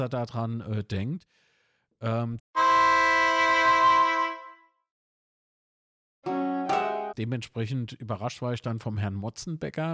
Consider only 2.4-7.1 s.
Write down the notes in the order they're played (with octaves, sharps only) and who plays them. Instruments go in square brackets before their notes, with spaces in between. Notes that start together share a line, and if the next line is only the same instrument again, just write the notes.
[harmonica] E4 C5 C6
[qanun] F#3 [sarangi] C#4
[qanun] G#3 F#5 [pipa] G4 E5 [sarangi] G5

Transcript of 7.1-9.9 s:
dementsprechend überrascht war ich dann vom Herrn Motzenbecker,